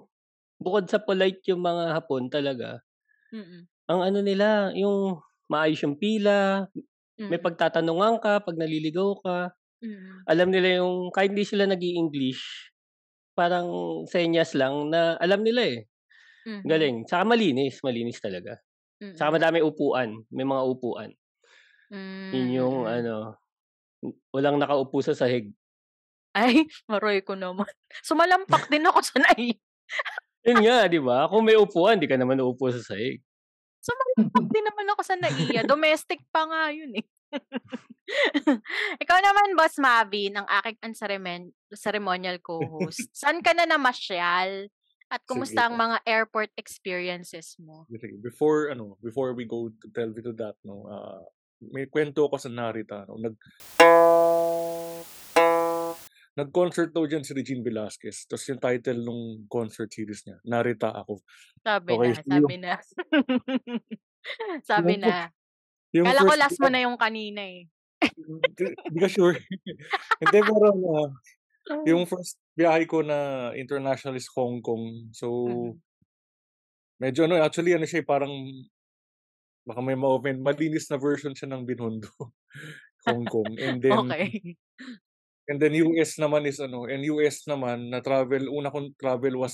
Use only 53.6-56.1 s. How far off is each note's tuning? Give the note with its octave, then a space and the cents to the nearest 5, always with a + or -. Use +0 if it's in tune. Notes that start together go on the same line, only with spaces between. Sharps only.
E3 +30
E3 +25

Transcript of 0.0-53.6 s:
bukod sa polite yung mga Hapon talaga, Mm. Ang ano nila, yung maayos yung pila, may Mm. pagtatanungan ka pag naliligaw ka. Mm. Alam nila yung, kahit hindi sila nag english parang senyas lang na alam nila eh. Mhm. Galing. Saka malinis, malinis talaga. Mm. Saka madami upuan, may mga upuan. Mm. Yun yung mm. ano, walang nakaupo sa sahig. Ay, maroy ko naman. Sumalampak din ako sa nai. Yun nga, di ba? Kung may upuan, di ka naman uupo sa sahig. Sumalampak din naman ako sa naiya. Domestic pa nga yun eh. Ikaw naman, Boss Mavi, ng aking unceremen- ceremonial co-host. Saan ka na namasyal? At kumusta Sige. ang mga airport experiences mo? Sige, Before ano, before we go to delve into that, no, ah, may kwento ako sa Narita. No, nag